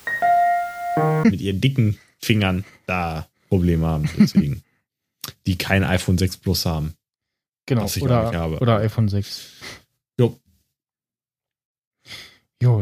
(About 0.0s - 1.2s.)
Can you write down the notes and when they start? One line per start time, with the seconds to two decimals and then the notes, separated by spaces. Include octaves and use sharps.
0.07 A#6
0.22 F5
0.97 D#3